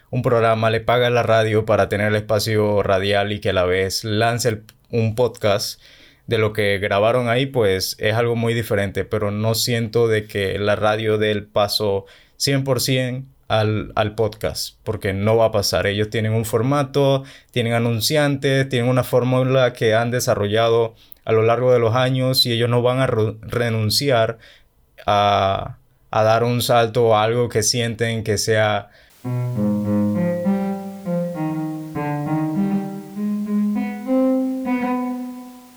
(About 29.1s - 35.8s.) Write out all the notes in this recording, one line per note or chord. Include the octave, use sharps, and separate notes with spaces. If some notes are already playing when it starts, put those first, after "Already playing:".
B2
G#2
G#2
F3
G3
F3
D#3
D3
D#3
G3
G#3
G#3
B3
C4
B3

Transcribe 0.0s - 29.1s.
programa, le paga la radio para tener el espacio radial y que a la vez lance un podcast de lo que grabaron ahí, pues es algo muy diferente. Pero no siento de que la radio dé el paso 100% al, podcast, porque no va a pasar. Ellos tienen un formato, tienen anunciantes, tienen una fórmula que han desarrollado a lo largo de los años y ellos no van a renunciar a, a dar un salto a algo que sienten que sea